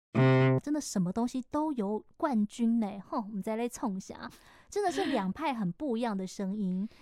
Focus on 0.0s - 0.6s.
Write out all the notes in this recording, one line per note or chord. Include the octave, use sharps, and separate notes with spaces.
C3